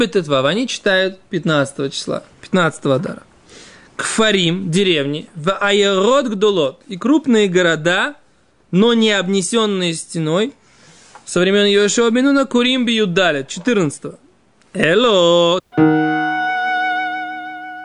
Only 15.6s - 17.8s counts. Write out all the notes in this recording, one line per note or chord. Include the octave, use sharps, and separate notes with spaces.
D#3 F#5